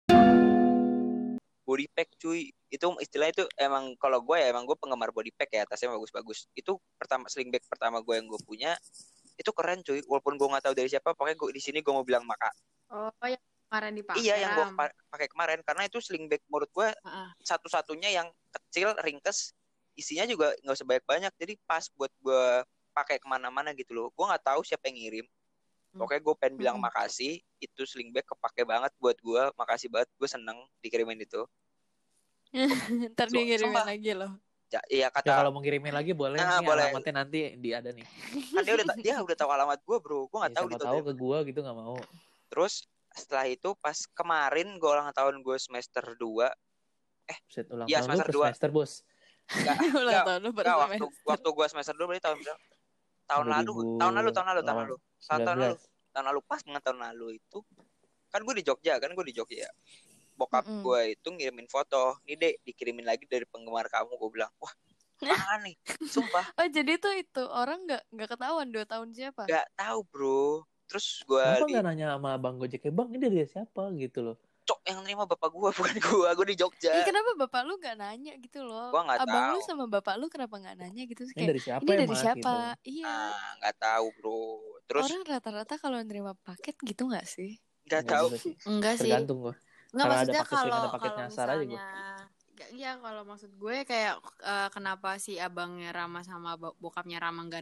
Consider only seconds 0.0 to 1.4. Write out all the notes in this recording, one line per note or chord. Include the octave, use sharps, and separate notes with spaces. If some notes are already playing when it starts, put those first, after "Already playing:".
G#3 B3 F4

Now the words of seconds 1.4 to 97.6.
body pack cuy. Itu istilah itu emang kalau gue ya emang gue penggemar body pack ya tasnya bagus-bagus. Itu pertama sling bag pertama gue yang gue punya itu keren cuy. Walaupun gue nggak tahu dari siapa pokoknya gue di sini gue mau bilang maka. Oh, yang kemarin dipakai. iya yang gue pakai kemarin karena itu sling bag menurut gue Heeh. satu-satunya yang kecil ringkes isinya juga nggak usah banyak-banyak. Jadi pas buat gue pakai ke mana-mana gitu loh. Gue nggak tahu siapa yang ngirim pokoknya gue pengen bilang Hmm. makasih. Itu sling bag kepake banget buat gue makasih banget. Gue seneng dikirimin itu. Ntar dia ngirimin sumpah. lagi loh. ya, iya ya kata kalau mau ngirimin lagi boleh. Nah, nih boleh. alamatnya nanti di ada nih. Kan dia udah dia udah tahu alamat gue bro. Gue nggak Ya, tahu gitu tahu ke gua gitu nggak mau. Terus setelah itu pas kemarin gue ulang tahun gue semester 2 set ulang tahun lu semester dua. semester bos. Enggak Ulang tahun lu waktu waktu gue semester 2 berarti tahun berapa? Tahun lalu tahun lalu tahun lalu. tahun lalu tahun, tahun lalu 19. tahun lalu pas banget tahun lalu itu kan gue di Jogja kan gue di Jogja bokap Mm-mm. gue itu ngirimin foto nih dek dikirimin lagi dari penggemar kamu gue bilang. Wah apaan nih? Sumpah. Oh jadi tuh itu orang nggak nggak ketahuan dua tahun siapa? nggak tahu bro. Terus gue Kenapa di nggak nanya sama abang gojek ya bang ini dari siapa? Gitu loh cok yang nerima bapak gue bukan gue gue di Jogja Ih, kenapa bapak lu nggak nanya gitu loh? Gua nggak Abang tahu. lu sama bapak lu kenapa nggak nanya gitu? Terus ini Kayak dari siapa ini ya dari siapa? gitu Iya. ah nggak tahu bro terus Orang rata-rata kalau nerima paket gitu nggak sih? nggak Nggak tahu sih. Enggak sih. tergantung gua Enggak Karena ada maksudnya kalau ada paket kalau gua. misalnya Iya kalau maksud gue kayak eh, kenapa si abangnya Rama sama bo- bokapnya Rama nggak